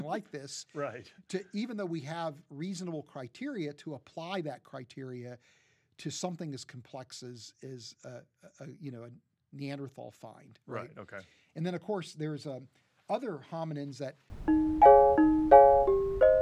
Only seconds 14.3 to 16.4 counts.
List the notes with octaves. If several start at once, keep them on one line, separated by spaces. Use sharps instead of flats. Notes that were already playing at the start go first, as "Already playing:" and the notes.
D#4
G#4 C#5 F5 G#5
D#4
G#4 C#5 F5 G#5
G4
C5 D#5